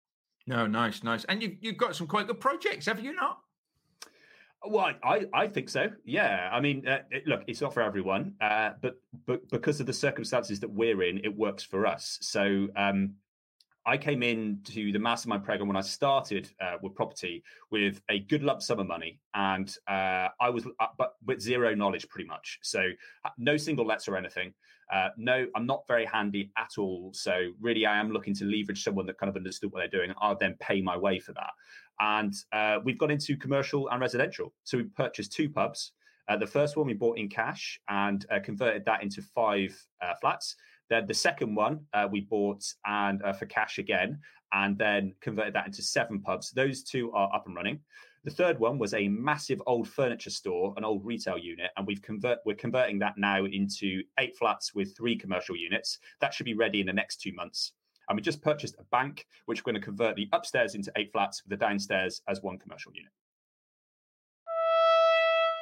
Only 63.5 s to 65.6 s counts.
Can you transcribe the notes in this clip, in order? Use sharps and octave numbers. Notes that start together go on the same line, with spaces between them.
E5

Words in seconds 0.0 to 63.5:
No, nice, nice. And you've you've got some quite good projects, have you not? Well, I, I think so. Yeah, I mean, uh, it, look, it's not for everyone, uh, but but because of the circumstances that we're in, it works for us. So um, I came into the mastermind program when I started uh, with property with a good lump sum of money, and uh, I was uh, but with zero knowledge, pretty much. So uh, no single lets or anything. Uh, no, I'm not very handy at all. So really, I am looking to leverage someone that kind of understood what they're doing. I'll then pay my way for that. And uh, we've got into commercial and residential. So we purchased two pubs. the first one we bought in cash and converted that into five flats. Then the second one uh, we bought and uh, for cash again, and then converted that into seven pubs. Those two are up and running. The third one was a massive old furniture store, an old retail unit, and we've convert we're converting that now into eight flats with three commercial units. That should be ready in the next two months. And we just purchased a bank, which we're going to convert the upstairs into eight flats with the downstairs as one commercial unit.